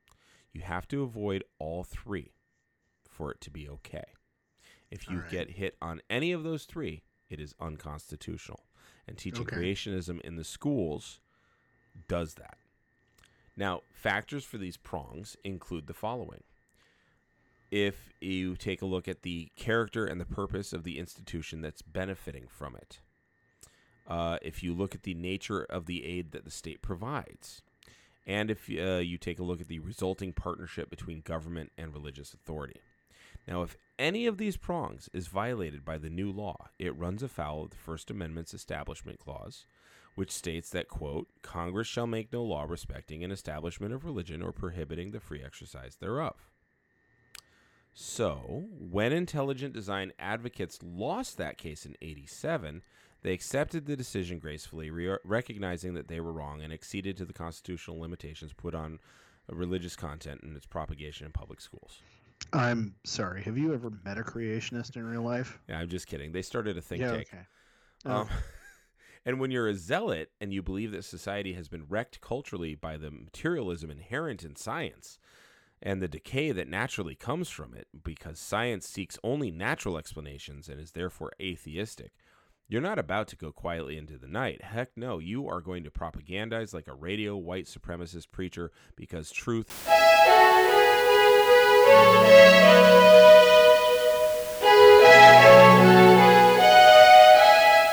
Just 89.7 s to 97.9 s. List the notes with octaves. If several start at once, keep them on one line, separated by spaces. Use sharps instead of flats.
E5 G#5
F#4 A4
G#4 B4
G#4 B4
G#4 B4
A2 F#3 A4 C#5
C#5 E5
B4 D#5
G#4 B4
B2 F#3 E5 G#5
A4 C#5
F#4 A4
G#4 B4
D#5 F#5
E5 G#5